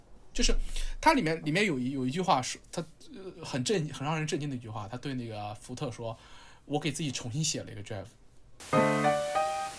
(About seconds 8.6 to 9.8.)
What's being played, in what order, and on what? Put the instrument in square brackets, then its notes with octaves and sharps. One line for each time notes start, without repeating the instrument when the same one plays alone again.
[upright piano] D3 A3 C5 D#5
D5 F#5
D#5 G5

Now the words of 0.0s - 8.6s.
就是它里面里面有一有一句话是他呃很震很让人震惊的一句话，他对那个福特说：“我给自己重新写了一个 drive。”